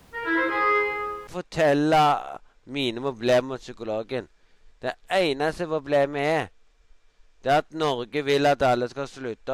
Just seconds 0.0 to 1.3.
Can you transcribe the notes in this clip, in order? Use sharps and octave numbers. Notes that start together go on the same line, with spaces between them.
A#4
E4
C5
G#4